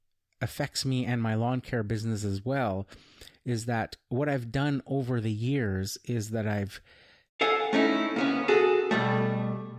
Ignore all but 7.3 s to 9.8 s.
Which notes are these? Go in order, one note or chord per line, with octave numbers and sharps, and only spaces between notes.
A4 F5 F#5 G#5
A3 C#4 D#4 E4
A#3 B3 C#4
F#4 G#4 A4
B2 G3 A3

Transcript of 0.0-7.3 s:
affects me and my lawn care business as well is that what I've done over the years is that I've